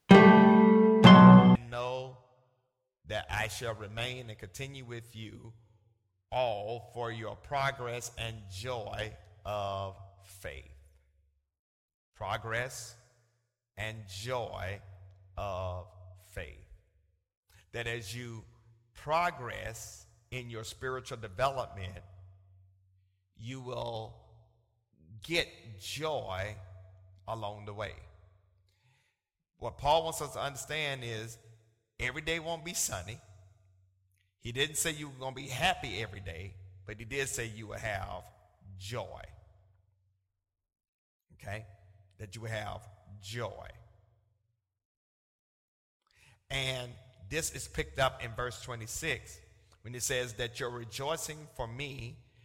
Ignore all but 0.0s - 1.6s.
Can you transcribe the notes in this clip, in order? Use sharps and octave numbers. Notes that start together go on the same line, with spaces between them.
G3 A3
B1 F#3 A5 C6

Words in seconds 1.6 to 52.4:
know that I shall remain and continue with you all for your progress and joy of faith progress, and joy of faith. That as you progress in your spiritual development, you will get joy along the way. What Paul wants us to understand is every day won't be sunny. He didn't say you were going to be happy every day, but he did say you will have joy. Okay? that you would have joy. And this is picked up in verse 26 when it says that your rejoicing for me